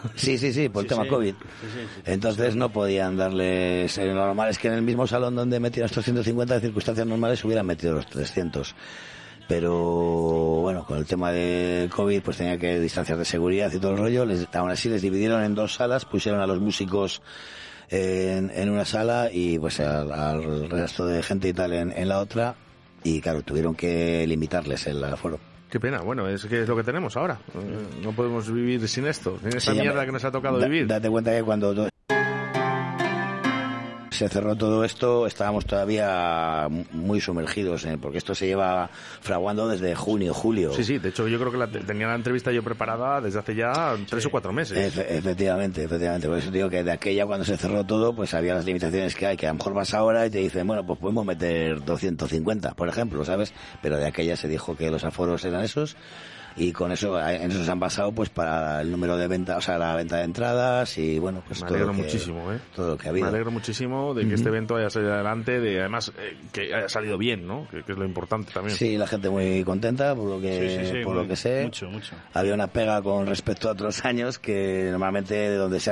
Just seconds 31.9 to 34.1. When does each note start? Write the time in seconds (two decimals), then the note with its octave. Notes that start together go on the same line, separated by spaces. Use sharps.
32.09 C3 G3 G#4
32.54 C3 F3 G4
32.99 C3 F4
33.04 G3
33.44 A#2 C4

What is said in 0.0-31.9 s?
Sí, sí, sí, por el Sí, tema sí. COVID. Sí, sí, sí. Entonces no podían darles... eh, lo normal es que en el mismo salón donde metían estos 150 de circunstancias normales hubieran metido los 300. Pero bueno, con el tema de COVID pues tenía que distancias de seguridad y todo el rollo. Les, aún así les dividieron en dos salas, pusieron a los músicos en, en una sala y pues al, resto de gente y tal en, en la otra. Y claro, tuvieron que limitarles el aforo. Qué pena. Bueno, es que es lo que tenemos ahora. Eh, No podemos vivir sin esto, sin esta Sí, mierda que nos ha tocado da- vivir. Date cuenta que cuando